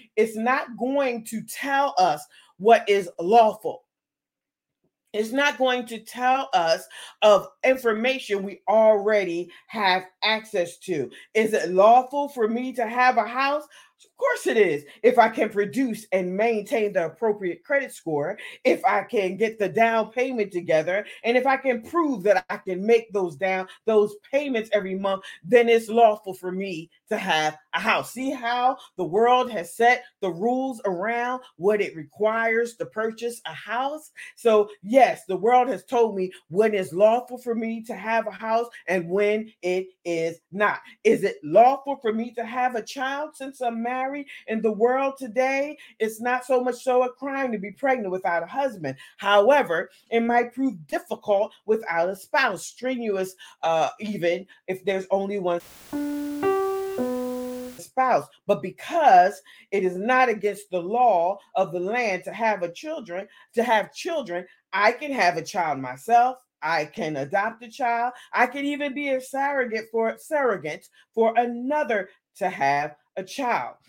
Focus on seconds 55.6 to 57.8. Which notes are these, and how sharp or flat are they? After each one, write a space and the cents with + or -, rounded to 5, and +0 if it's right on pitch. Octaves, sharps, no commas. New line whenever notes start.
D4 -20
G4 -25
B3 +25